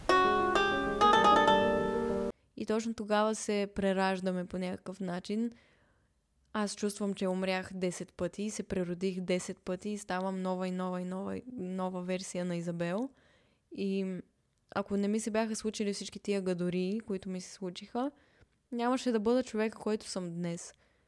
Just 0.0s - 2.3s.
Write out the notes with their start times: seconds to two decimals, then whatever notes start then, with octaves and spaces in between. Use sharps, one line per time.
0.09 C#4 F#4
0.24 G#3
0.39 F4
0.55 G4 G#4
0.71 C#4
0.86 G#3
1.01 A#3 G#4
1.13 G3 A4
1.24 G#4
1.32 D4 A4
1.47 G3 A4
1.62 A#3
1.78 G3
1.94 A#3
2.09 G3